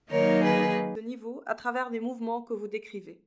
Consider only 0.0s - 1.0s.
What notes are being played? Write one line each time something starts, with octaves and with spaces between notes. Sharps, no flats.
D#3 F#3 A#3 D#4 A#4 C#5
G#4 B4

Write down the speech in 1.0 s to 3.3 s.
niveau à travers les mouvements que vous décrivez?